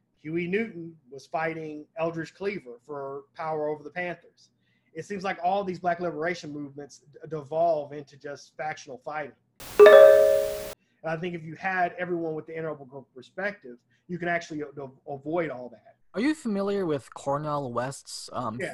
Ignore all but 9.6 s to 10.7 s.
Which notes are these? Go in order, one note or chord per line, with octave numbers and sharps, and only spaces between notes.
G#4
D#5
C#5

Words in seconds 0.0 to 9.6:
Huey Newton was fighting Eldridge Cleaver for power over the Panthers. It seems like all these Black liberation movements devolve into just factional fighting.